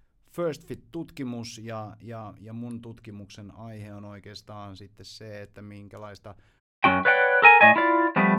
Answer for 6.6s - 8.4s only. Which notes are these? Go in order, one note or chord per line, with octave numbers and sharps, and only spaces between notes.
F#2 C#4 F#4 G5
B4 C#5 D5 F#5 G5
A4 A#4 G#5
A2 D5 D#5 G#5
E4 F4 D5
F3 G3 A3 B3